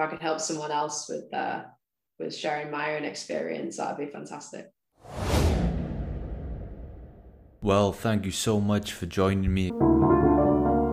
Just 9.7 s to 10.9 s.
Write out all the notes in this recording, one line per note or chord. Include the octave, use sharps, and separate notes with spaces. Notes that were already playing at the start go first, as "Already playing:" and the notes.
Already playing: A#3
D2 E4
D2
F4
D3
D5
D2
A#3 F5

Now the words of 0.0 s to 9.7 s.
I could help someone else with uh, with sharing my own experience, that'd be fantastic. Well, thank you so much for joining me